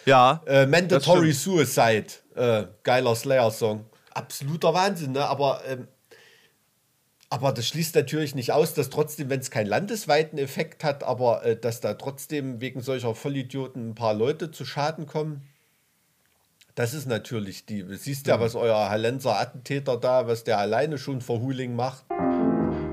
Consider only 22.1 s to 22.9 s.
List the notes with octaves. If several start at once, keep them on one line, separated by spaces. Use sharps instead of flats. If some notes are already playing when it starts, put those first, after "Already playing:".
Already playing: F4 G4
F2
C#3 E3 A3
D#2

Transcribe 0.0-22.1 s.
Ja, Äh, Mandatory. Suicide, äh, geiler Slayer-Song. Absoluter Wahnsinn, ne? aber, ähm, aber das schließt natürlich nicht aus, dass trotzdem, wenn es keinen landesweiten Effekt hat, aber äh, dass da trotzdem wegen solcher Vollidioten ein paar Leute zu Schaden kommen. Das ist natürlich die. Du siehst ja, was euer Hallenser Attentäter da, was der alleine schon vor Huling macht.